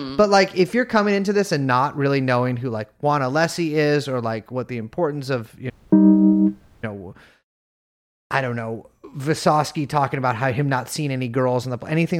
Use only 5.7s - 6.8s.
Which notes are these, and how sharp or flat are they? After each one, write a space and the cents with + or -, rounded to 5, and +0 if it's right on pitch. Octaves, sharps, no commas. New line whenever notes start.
G3 +0 D#4 +10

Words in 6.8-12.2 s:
know, I don't know, Visoski talking about how him not seeing any girls in the anything